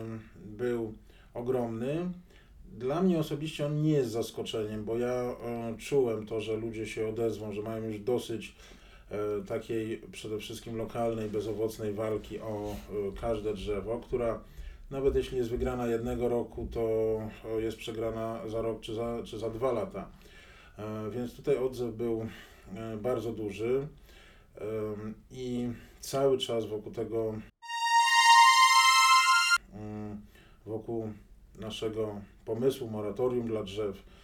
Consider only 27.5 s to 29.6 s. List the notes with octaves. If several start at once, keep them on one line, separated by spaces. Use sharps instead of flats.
A#5
C6
E6
F6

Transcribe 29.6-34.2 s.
mm, wokół naszego pomysłu moratorium dla drzew,